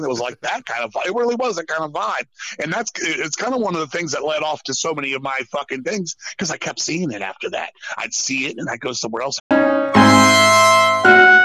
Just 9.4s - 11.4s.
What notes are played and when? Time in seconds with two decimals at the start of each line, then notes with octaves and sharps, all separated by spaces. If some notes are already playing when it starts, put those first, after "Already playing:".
9.51 C#4 D#4
9.95 G#2 C4 E5 G#5 C6
11.05 F#4 F#5 F6 F#6